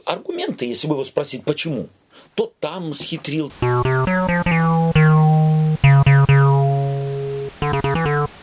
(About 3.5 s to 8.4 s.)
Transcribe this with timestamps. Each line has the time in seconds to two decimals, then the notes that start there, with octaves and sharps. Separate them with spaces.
3.62 B2
3.85 C3
4.07 F#3
4.29 F3
4.46 F3
4.51 E3
4.95 D#3
5.84 C#3
6.06 C#3
6.29 C#3
7.62 D3
7.73 C#3
7.84 C#3
7.95 E3
8.06 D3